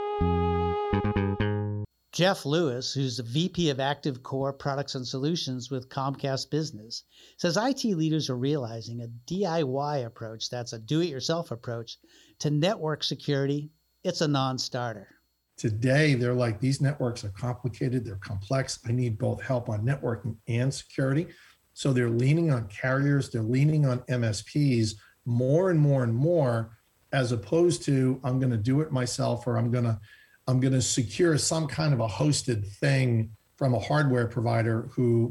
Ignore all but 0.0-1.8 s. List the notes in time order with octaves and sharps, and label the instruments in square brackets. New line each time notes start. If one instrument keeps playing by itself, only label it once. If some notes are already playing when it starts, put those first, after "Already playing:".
Already playing: [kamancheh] G#4
[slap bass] F2
G2
G#2
G2
G#2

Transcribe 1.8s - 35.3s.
Jeff Lewis, who's the VP of ActiveCore Products and Solutions with Comcast Business, says IT leaders are realizing a DIY approach, that's a do it yourself approach, to network security, it's a non starter. Today, they're like, these networks are complicated, they're complex. I need both help on networking and security. So they're leaning on carriers, they're leaning on MSPs more and more and more, as opposed to I'm going to do it myself or I'm going to I'm going to secure some kind of a hosted thing from a hardware provider who